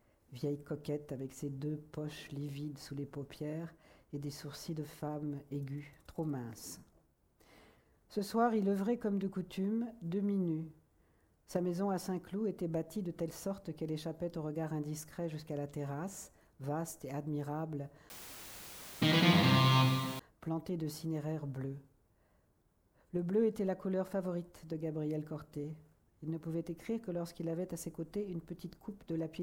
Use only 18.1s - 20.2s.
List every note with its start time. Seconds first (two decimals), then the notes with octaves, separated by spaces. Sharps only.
19.03 D#3
19.13 E3
19.23 F3
19.33 G2
19.43 C3